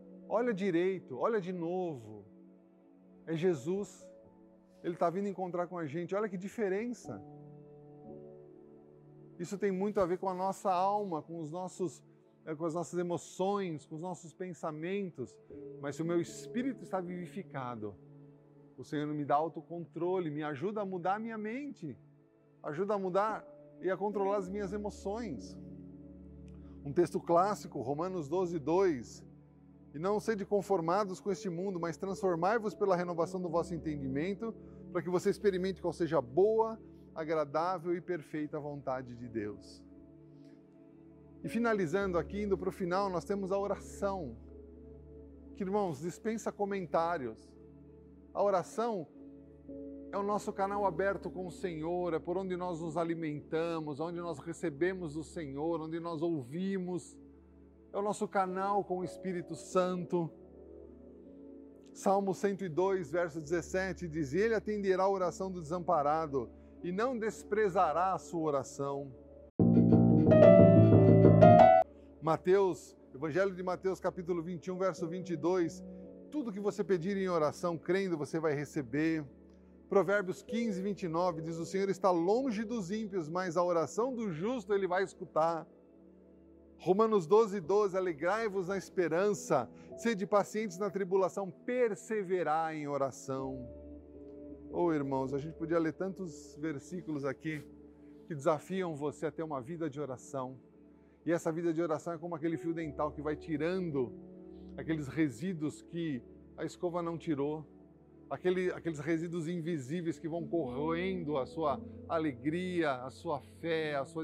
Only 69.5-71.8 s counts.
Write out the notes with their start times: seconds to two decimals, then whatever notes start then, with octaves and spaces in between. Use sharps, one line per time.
69.59 A#1
69.77 A#1
69.92 A#1
70.09 D#3
70.26 A#1 D#5
70.42 F#3 D5 E5
70.59 A1
70.76 A2
70.92 A1
71.09 A1
71.25 A1
71.41 A#1 D#5 F5
71.59 E5 F#5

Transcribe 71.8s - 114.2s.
Mateus, Evangelho de Mateus, capítulo 21, verso 22. Tudo que você pedir em oração, crendo, você vai receber. Provérbios 15, 29 diz: O Senhor está longe dos ímpios, mas a oração do justo ele vai escutar. Romanos 12, 12: Alegrai-vos na esperança, sede pacientes na tribulação, perseverar em oração. Oh, irmãos, a gente podia ler tantos versículos aqui que desafiam você a ter uma vida de oração. E essa vida de oração é como aquele fio dental que vai tirando aqueles resíduos que a escova não tirou, aquele, aqueles resíduos invisíveis que vão corroendo a sua alegria, a sua fé, a sua